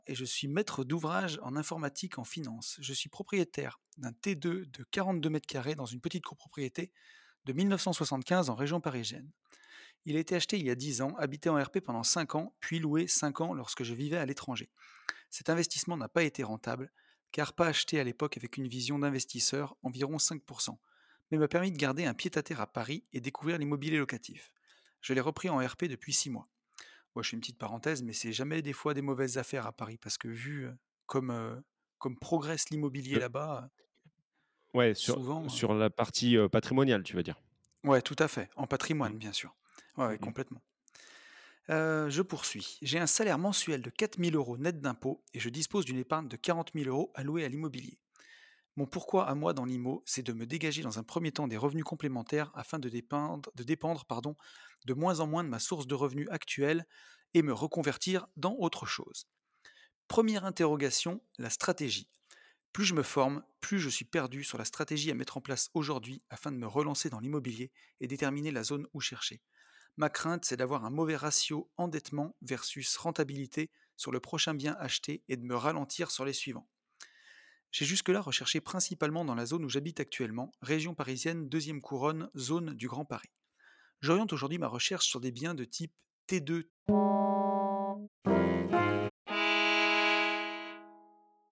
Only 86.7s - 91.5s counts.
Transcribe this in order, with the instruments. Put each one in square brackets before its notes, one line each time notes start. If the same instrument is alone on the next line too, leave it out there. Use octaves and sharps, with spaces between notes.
[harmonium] G3 [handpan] G#3
[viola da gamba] F2 [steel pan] G3 E4 A#4
[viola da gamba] G#2 G#3 [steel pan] F4
[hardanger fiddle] G#3 E4